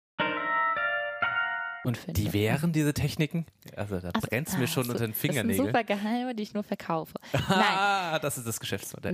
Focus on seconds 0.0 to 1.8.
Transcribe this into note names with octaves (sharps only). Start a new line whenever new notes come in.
D4 D#4 A#4 C5
E5 A#5
D5 F5
F5 F#5 A#5 C#6 F6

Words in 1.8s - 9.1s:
und finde. die wären diese Techniken? Also da Also, brennt's mir ah, schon so- unter den Das sind Fingernägeln. super Geheime, die ich nur verkaufe. Nein, Ah, das ist das Geschäftsmodell.